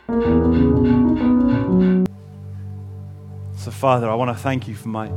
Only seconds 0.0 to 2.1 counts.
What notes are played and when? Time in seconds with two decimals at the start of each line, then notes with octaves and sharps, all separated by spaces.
0.09 A#3
0.25 E2
0.40 B3
0.56 C#3
0.72 B2
0.89 B2
1.04 D#4
1.20 B3
1.36 C#4
1.52 B2
1.68 F#3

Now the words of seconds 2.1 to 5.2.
So, Father, I want to thank you for my